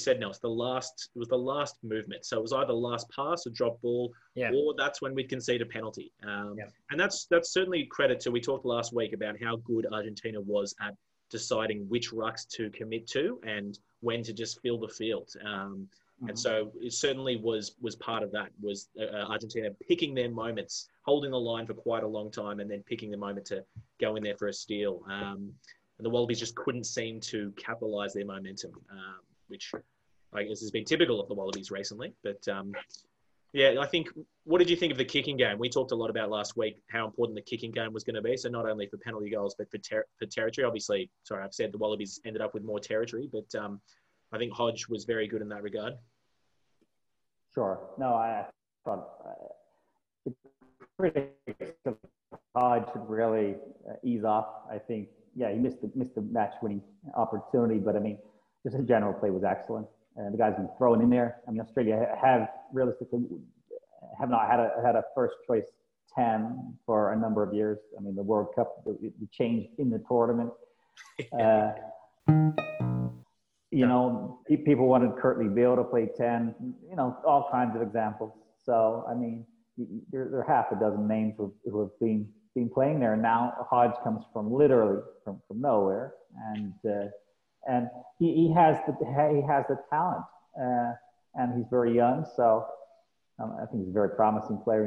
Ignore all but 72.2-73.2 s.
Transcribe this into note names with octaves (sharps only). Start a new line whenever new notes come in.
D#3
D#5
B1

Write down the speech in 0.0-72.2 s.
said, Nels, the last it was the last movement. So it was either last pass, or drop ball, yeah. or that's when we'd concede a penalty. Um, yeah. And that's that's certainly credit to. We talked last week about how good Argentina was at deciding which rucks to commit to and when to just fill the field. Um, mm-hmm. And so it certainly was was part of that was uh, uh, Argentina picking their moments, holding the line for quite a long time, and then picking the moment to go in there for a steal. Um, and the Wallabies just couldn't seem to capitalise their momentum, um, which I guess has been typical of the Wallabies recently. But um, yeah, I think. What did you think of the kicking game? We talked a lot about last week how important the kicking game was going to be. So not only for penalty goals, but for ter- for territory. Obviously, sorry, I've said the Wallabies ended up with more territory, but um, I think Hodge was very good in that regard. Sure. No, I thought uh, the critics of Hodge should really uh, ease off. I think yeah, he missed the missed the match winning opportunity, but I mean, just his general play was excellent. And the guys been thrown in there. I mean, Australia have realistically have not had a had a first choice ten for a number of years. I mean, the World Cup it, changed in the tournament. Uh,